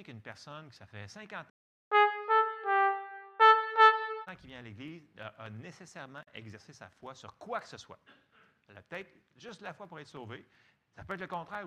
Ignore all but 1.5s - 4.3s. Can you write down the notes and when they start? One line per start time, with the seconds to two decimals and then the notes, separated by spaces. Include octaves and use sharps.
1.93 G#4
2.29 A4
2.66 G4
3.40 A4
3.77 A4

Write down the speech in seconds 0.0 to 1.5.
qu'une personne qui ça fait 50